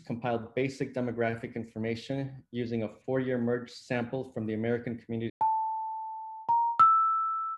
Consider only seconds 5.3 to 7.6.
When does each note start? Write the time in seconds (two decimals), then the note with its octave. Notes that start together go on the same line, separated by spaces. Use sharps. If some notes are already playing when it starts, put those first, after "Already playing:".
5.41 A5
6.49 A#5
6.80 E6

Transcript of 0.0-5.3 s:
compiled basic demographic information using a four-year merged sample from the American Community